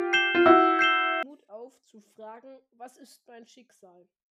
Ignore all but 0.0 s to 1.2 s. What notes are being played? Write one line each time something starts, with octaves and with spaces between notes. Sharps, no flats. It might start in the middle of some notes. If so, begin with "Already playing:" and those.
Already playing: F4 G4
G6 C7 E7 G7
F4
E4 F#4 E6
G6 C7 E7 G7